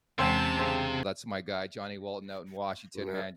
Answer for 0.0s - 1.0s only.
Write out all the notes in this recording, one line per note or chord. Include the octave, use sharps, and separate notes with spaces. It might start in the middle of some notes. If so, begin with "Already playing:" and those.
E2 C3 E3 G#3 C4 C#4 A5
C#3 C4 D4